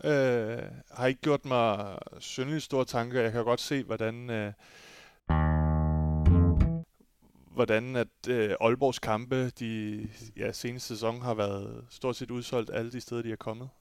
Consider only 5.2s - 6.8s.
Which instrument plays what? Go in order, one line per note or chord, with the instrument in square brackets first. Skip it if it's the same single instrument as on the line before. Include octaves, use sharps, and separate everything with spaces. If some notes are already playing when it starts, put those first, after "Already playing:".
[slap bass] D#2
[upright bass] F2
D3 E3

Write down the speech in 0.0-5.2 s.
Øh, har ikke gjort mig synderligt store tanker. Jeg kan godt se, hvordan øh,